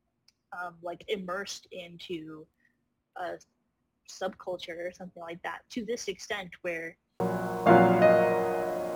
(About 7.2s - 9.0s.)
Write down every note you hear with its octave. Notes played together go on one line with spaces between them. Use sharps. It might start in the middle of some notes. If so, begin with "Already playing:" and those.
Already playing: A#1 A#2 F#3
A#1 A#2 F#3 F5
D#5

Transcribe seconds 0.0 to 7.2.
um, like immersed into a subculture or something like that to this extent where,